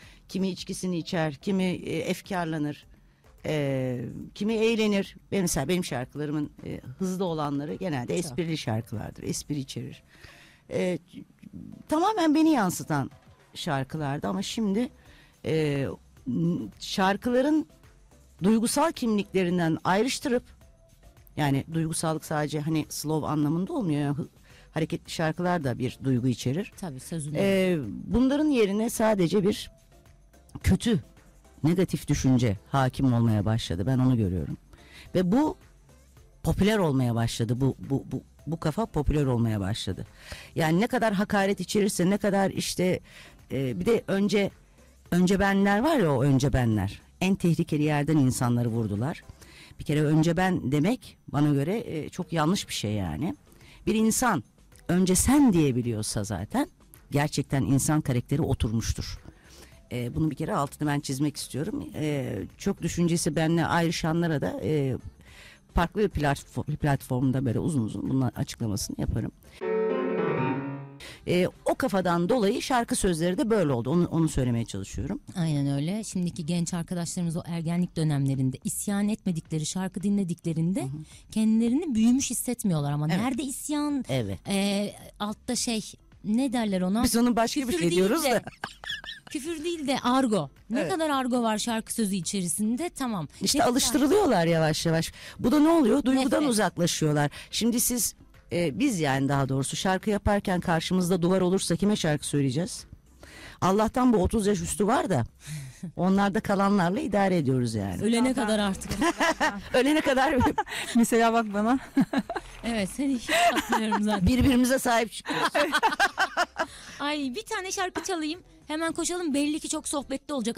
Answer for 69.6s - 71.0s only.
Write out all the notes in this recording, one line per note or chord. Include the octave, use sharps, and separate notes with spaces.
F#3 A3
G#3 C4
F#3 A3
F#3 A3
E3 G#3
D#3 F#3
C3
C#3